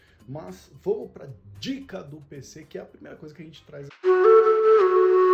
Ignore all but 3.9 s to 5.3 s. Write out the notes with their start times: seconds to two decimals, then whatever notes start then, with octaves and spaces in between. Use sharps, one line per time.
4.05 F#4
4.24 A4
4.43 A4
4.63 A4
4.82 F#4